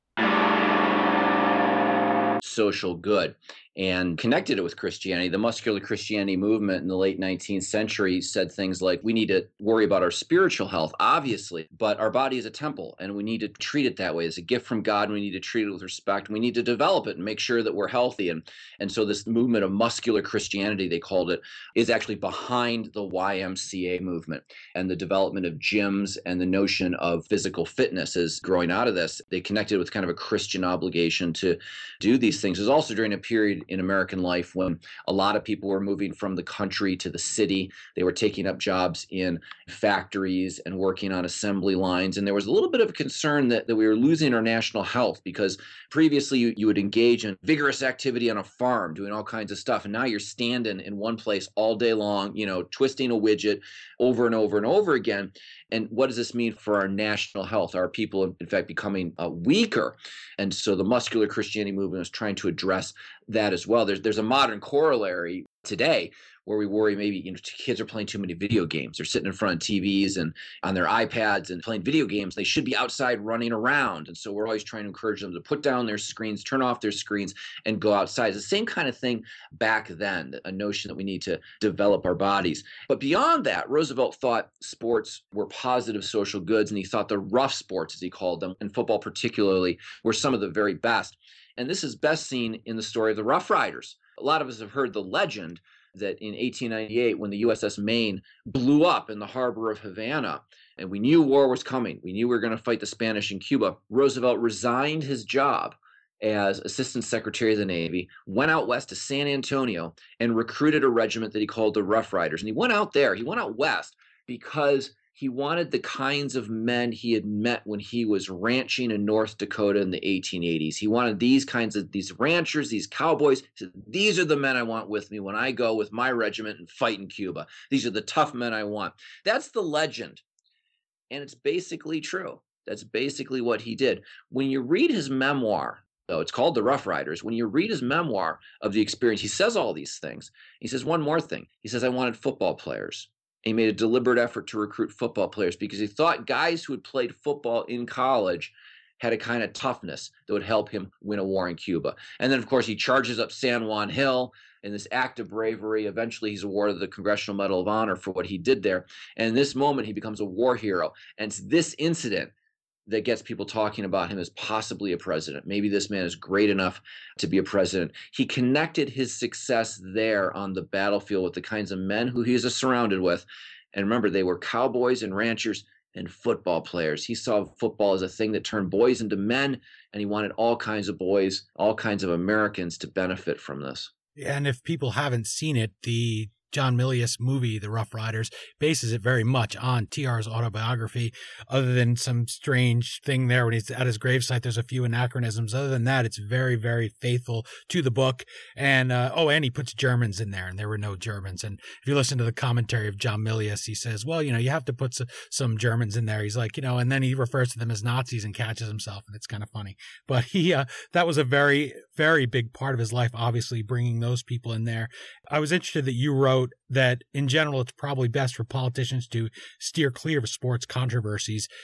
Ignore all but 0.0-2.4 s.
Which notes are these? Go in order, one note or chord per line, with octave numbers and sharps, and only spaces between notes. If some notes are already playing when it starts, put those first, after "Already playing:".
A2 G3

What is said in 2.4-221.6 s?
social good and connected it with Christianity. The muscular Christianity movement in the late 19th century said things like, we need to worry about our spiritual health, obviously, but our body is a temple and we need to treat it that way as a gift from God. We need to treat it with respect. We need to develop it and make sure that we're healthy. And, and so this movement of muscular Christianity, they called it, is actually behind the YMCA movement and the development of gyms and the notion of physical fitness is growing out of this. They connected with kind of a Christian obligation to do these things. It was also during a period in American life when a lot of people were moving from the country to the city. They were taking up jobs in factories and working on assembly lines. And there was a little bit of concern that, that we were losing our national health because previously you, you would engage in vigorous activity on a farm, doing all kinds of stuff. And now you're standing in one place all day long, you know, twisting a widget over and over and over again. And what does this mean for our national health? Are people, in fact, becoming uh, weaker? And so the muscular Christianity movement is trying to address that as well. There's, there's a modern corollary today where we worry maybe you know kids are playing too many video games. They're sitting in front of tvs and on their ipads and playing video games. They should be outside running around. And so we're always trying to encourage them to put down their screens turn off their screens and go outside. It's the same kind of thing back then a notion that we need to develop our bodies. But beyond that roosevelt thought sports were positive social goods and he thought the rough sports as he called them and football particularly were some of the very best and this is best seen in the story of the rough riders a lot of us have heard the legend that in 1898, when the USS Maine blew up in the harbor of Havana, and we knew war was coming, we knew we were going to fight the Spanish in Cuba, Roosevelt resigned his job as Assistant Secretary of the Navy, went out west to San Antonio and recruited a regiment that he called the Rough Riders. And he went out there, he went out west because he wanted the kinds of men he had met when he was ranching in North Dakota in the 1880s. He wanted these kinds of these ranchers, these cowboys. Said, these are the men I want with me when I go with my regiment and fight in Cuba. These are the tough men I want. That's the legend. And it's basically true. That's basically what he did. When you read his memoir, though it's called The Rough Riders, when you read his memoir of the experience, he says all these things. He says one more thing. He says, I wanted football players. He made a deliberate effort to recruit football players because he thought guys who had played football in college had a kind of toughness that would help him win a war in Cuba. And then, of course, he charges up San Juan Hill in this act of bravery. Eventually, he's awarded the Congressional Medal of Honor for what he did there. And in this moment, he becomes a war hero. And it's this incident that gets people talking about him as possibly a president. Maybe this man is great enough to be a president. He connected his success there on the battlefield with the kinds of men who he is surrounded with. And remember, they were cowboys and ranchers and football players. He saw football as a thing that turned boys into men, and he wanted all kinds of boys, all kinds of Americans to benefit from this. And if people haven't seen it, the John Milius movie, The Rough Riders, bases it very much on TR's autobiography, other than some strange thing there when he's at his gravesite. There's a few anachronisms. Other than that, it's very, very faithful to the book. And, uh, oh, and he puts Germans in there, and there were no Germans. And if you listen to the commentary of John Milius, he says, well, you know, you have to put some Germans in there. He's like, you know, and then he refers to them as Nazis and catches himself, and it's kind of funny. But he, uh, that was a very, very big part of his life, obviously, bringing those people in there. I was interested that you wrote that in general, it's probably best for politicians to steer clear of sports controversies.